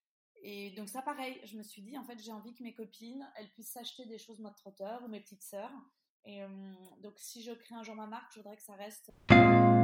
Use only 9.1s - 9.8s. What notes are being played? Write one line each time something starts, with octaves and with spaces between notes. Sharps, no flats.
A#2 G#3 C4 F4 F5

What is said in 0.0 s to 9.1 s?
Et donc, ça, pareil, je me suis dit, en fait, j'ai envie que mes copines, elles puissent s'acheter des choses mode trotteur ou mes petites sœurs. Et euh, donc, si je crée un jour ma marque, je voudrais que ça reste